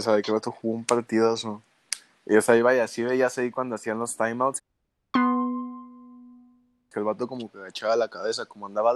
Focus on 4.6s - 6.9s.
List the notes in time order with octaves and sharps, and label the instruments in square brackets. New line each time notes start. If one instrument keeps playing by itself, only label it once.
[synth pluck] B3 C6